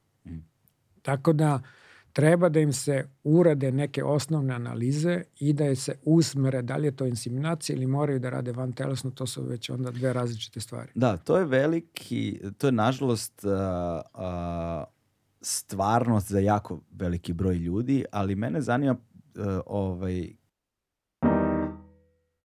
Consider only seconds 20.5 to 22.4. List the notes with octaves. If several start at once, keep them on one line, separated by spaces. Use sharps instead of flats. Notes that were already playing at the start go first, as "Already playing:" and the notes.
E2 D#3 G3 D#4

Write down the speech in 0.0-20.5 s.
Mm. Tako da treba da im se urade neke osnovne analize i da je se usmere da li je to inseminacija ili moraju da rade van telesno, to su već onda dve različite stvari. Da, to je veliki, to je nažalost uh, uh, stvarnost za jako veliki broj ljudi, ali mene zanima uh, ovaj,